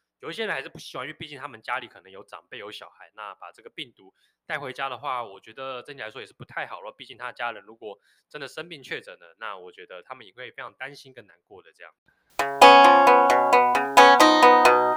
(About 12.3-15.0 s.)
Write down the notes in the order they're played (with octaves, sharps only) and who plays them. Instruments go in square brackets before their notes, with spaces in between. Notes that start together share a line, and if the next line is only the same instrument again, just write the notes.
[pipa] C#3
B3 C#4
F3
B3
B2
B3
C#3
B3 C#4
F3 D#4
B3
B2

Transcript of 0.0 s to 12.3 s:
有一些人还是不喜欢，因为毕竟他们家里可能有长辈、有小孩。那把这个病毒带回家的话，我觉得整体来说也是不太好了。毕竟他家人如果真的生病确诊了，那我觉得他们也会非常担心跟难过的这样。